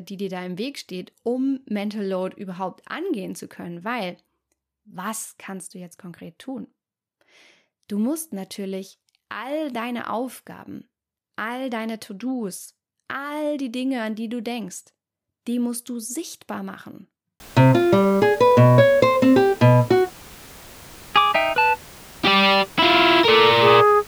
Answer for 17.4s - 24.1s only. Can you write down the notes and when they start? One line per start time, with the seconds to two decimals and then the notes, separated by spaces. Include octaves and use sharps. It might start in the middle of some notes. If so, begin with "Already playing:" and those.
17.56 C3
17.75 F4
17.92 G3
18.22 G#4
18.40 B4
18.57 B2
18.78 C#5
19.02 C5
19.22 C4
19.36 G4
19.61 B2
19.90 F#4
21.16 G#4 D6
21.34 D#4 E5 G5
21.56 B4 A5
22.25 G4 D5
22.79 E4 F4
23.25 A4 A#4 D5
23.61 G#4